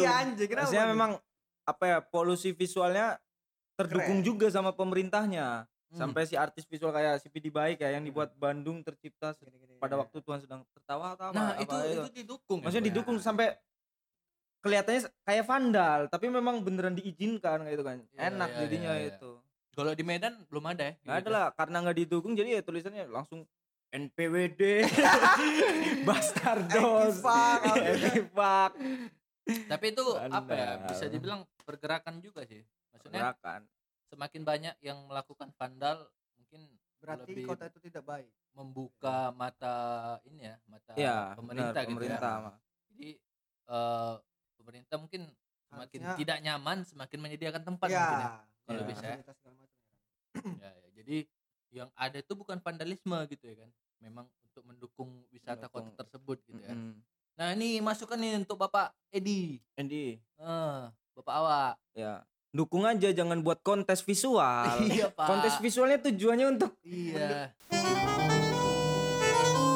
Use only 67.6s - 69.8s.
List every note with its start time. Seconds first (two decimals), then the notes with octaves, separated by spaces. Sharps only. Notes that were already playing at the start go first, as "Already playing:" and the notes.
67.72 G3 F4
67.84 C3 F#4
67.95 G4
68.02 C2 G#4
68.17 D#3 G4
68.29 A4
68.33 G3
68.41 A4
68.48 C3 B4
68.63 C2
68.79 D#3
68.94 G3
69.09 C3
69.21 C2 A4
69.33 A#4
69.40 D#3 B4
69.54 C#4 C5